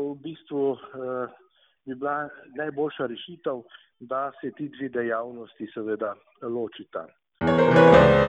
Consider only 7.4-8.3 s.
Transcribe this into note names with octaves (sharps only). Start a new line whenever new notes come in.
E2
C#5
A#4 C5
C3 E3
B4 C#5
C#5
C#2 C5 D5